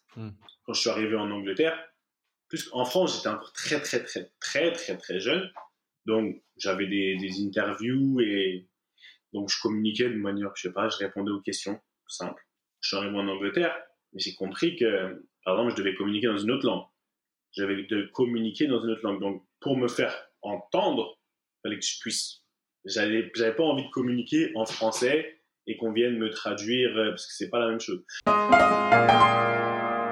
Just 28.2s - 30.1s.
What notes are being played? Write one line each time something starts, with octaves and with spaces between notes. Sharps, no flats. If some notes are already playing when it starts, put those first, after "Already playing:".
G#3 D#5
C4 F5
D#5
G#3
A#2 F5
G#3 G5
C6